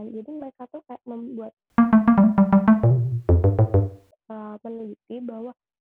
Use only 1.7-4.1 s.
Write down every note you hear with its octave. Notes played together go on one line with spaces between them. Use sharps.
A#3
A3
A#3
G3
A3
G3
G3
A3
A#2
C3
A#2
C3
A#2
F2
G2
A2
G2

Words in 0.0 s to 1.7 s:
Jadi mereka tuh kayak membuat